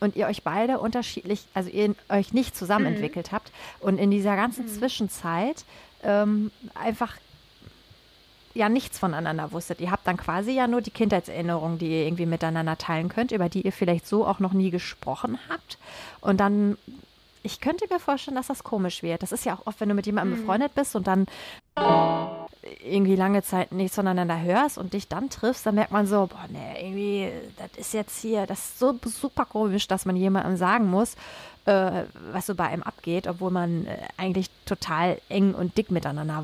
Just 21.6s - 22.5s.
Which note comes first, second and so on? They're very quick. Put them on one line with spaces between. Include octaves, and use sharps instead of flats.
D4 G#4 A#3 E3 C#4